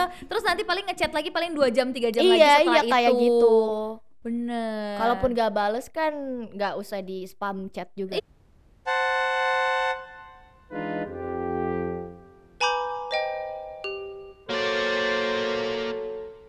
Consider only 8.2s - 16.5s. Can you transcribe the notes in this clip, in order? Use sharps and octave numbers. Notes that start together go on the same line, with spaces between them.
C5 F#5 A5
E3 G#3 D4 D#4 F4 B4
F2 G4
B4 G#5 A#5 B5 D6 G6
C5 D#5 G5
G4
F#3 A#3 A4 C5 D5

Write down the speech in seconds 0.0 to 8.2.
Terus nanti paling ngechat lagi paling dua jam tiga jam lagi iya setelah iya itu. kayak gitu Bener. kalaupun gak bales kan nggak usah di spam chat juga kan.